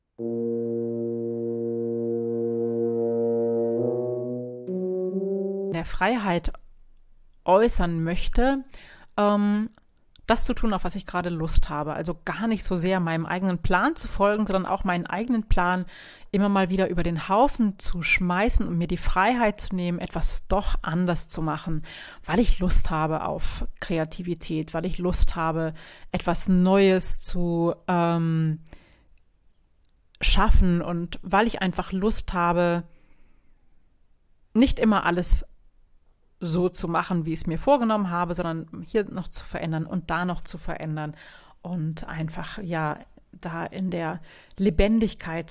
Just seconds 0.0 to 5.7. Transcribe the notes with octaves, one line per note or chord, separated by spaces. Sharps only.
A#2
B2
F#3
G3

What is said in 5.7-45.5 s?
der Freiheit äußern möchte. Ähm, das zu tun, auf was ich gerade Lust habe. Also gar nicht so sehr meinem eigenen Plan zu folgen, sondern auch meinen eigenen Plan immer mal wieder über den Haufen zu schmeißen und mir die Freiheit zu nehmen, etwas doch anders zu machen, weil ich Lust habe auf Kreativität, weil ich Lust habe, etwas Neues zu ähm, schaffen und weil ich einfach Lust habe, nicht immer alles so zu machen, wie ich es mir vorgenommen habe, sondern hier noch zu verändern und da noch zu verändern und einfach, ja, da in der Lebendigkeit